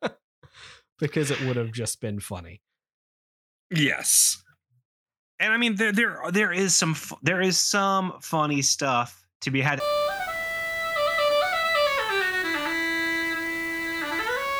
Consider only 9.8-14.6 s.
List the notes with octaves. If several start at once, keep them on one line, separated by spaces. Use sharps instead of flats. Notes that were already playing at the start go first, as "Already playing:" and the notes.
Already playing: D5
G5
F#5
E5
D5
E5
D5
D5
F#5
E5
E5
D5
C#5
A4
G4
F#4
F#4
E4
D4
E4
E4
D4
E4
A4
B4
C#5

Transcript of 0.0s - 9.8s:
because it would have just been funny. yes. And I mean, there there there is some there is some funny stuff to be had.